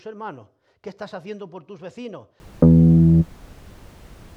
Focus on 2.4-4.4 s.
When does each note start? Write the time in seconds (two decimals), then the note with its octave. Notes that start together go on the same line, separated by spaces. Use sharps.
2.62 E2